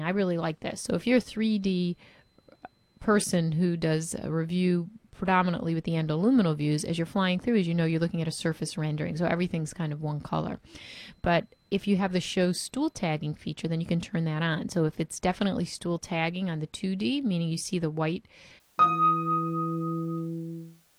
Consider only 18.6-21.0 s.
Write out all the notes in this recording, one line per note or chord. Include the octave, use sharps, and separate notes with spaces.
E3 D#6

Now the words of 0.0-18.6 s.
I really like this. So if you're a 3D person who does a review predominantly with the endoluminal views, as you're flying through, as you know, you're looking at a surface rendering, so everything's kind of one color. But if you have the show stool tagging feature, then you can turn that on. So if it's definitely stool tagging on the 2D, meaning you see the white